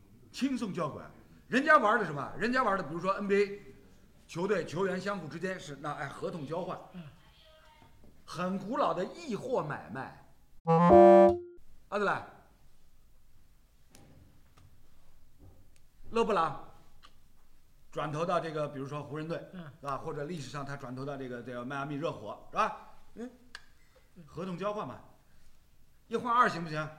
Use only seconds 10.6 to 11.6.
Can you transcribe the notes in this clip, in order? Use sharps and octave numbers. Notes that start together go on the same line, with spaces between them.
E3
F3
G3 F4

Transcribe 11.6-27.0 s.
啊对吧？勒布朗转投到这个，比如说湖人队，嗯是吧？或者历史上他转投到这个这个迈阿密热火，是吧？嗯，合同交换嘛，一换二行不行？